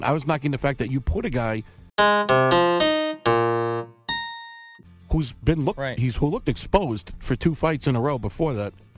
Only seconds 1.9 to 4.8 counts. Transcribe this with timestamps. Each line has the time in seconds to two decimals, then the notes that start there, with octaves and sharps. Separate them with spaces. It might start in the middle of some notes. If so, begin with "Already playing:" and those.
1.98 G#3
2.29 C3
2.51 F3
2.80 D#4
3.26 A#2
4.09 A#5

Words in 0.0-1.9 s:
I was knocking the fact that you put a guy